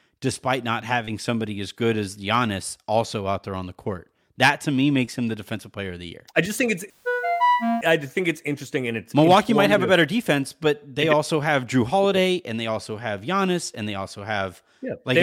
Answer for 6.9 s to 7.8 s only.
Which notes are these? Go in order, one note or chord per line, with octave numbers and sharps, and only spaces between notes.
B4
F5
B5
A#3